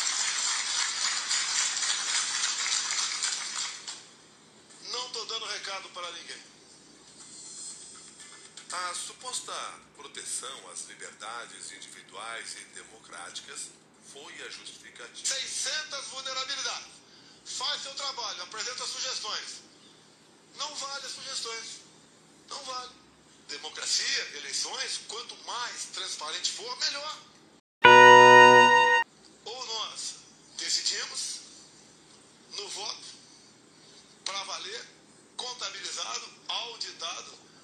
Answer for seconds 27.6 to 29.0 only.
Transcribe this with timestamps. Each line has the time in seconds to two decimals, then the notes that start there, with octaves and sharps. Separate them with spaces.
27.85 B2 B4 A#5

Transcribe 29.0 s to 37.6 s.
Ou nós decidimos no voto, para valer, contabilizado, auditado,